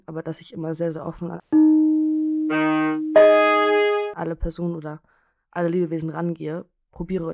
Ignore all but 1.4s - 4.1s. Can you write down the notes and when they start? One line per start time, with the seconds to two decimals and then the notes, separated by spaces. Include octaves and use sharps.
1.53 D#4
2.50 D#3
3.16 G#4 D#5